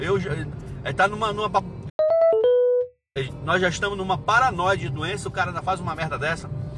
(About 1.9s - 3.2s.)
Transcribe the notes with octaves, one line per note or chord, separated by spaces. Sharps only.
D#5
E5
E5
A4
B4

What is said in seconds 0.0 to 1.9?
Eu já. Aí tá numa, numa.